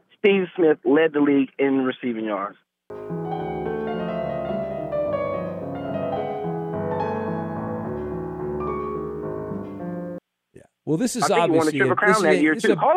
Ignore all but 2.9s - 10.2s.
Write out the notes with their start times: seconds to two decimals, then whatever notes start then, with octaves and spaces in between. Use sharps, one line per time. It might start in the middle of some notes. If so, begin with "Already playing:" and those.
Already playing: G#1 G#3
3.10 E3
3.25 F#5
3.31 G5
3.38 D2 F#5
3.66 A3
3.87 F5
3.93 F3
4.00 D#5
4.08 E5
4.22 C#2
4.29 D#5
4.45 F5
4.49 G3 E5
4.71 D#5
4.77 D#3
4.92 D5
5.05 G1
5.13 C#5
5.33 F3 D#5
5.62 C#3
5.75 F5
5.84 G1 E5
5.94 D#5
6.03 E5
6.12 G5
6.16 G#3 F#5
6.44 E3
6.73 G1
6.91 A5
7.00 A3 G#5
7.28 E3
7.56 A1
7.84 D2
8.12 E3
8.39 D2
8.60 D6
8.67 G#3 C#6
8.95 D#3
9.23 G#1
9.51 G2
9.79 F3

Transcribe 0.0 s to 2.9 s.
Steve Smith led the league in receiving yards.